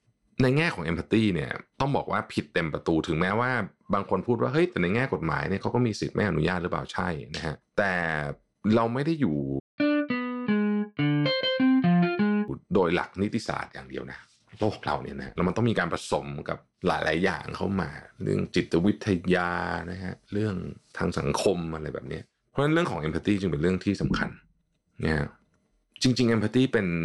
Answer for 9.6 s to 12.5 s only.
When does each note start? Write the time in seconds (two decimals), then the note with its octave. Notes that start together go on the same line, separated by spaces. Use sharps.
9.80 D4
10.10 B3
10.48 G#3
10.99 D3
11.26 C5
11.43 C5
11.60 C4
11.84 F3
12.02 F4
12.19 G#3